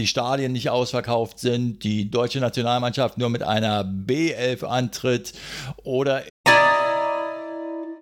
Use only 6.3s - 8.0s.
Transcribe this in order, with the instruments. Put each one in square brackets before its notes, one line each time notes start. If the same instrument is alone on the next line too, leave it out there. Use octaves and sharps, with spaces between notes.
[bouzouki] E4 D5 D#5 A#5